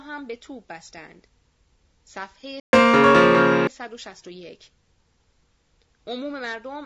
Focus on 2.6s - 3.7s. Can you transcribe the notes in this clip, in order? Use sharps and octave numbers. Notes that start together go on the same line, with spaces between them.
A#3 C5
C#3
C#5
F3
C#3